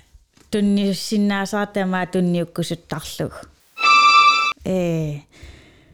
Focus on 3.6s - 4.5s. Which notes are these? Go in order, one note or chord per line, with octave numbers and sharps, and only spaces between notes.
D6 E6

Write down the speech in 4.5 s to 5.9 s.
э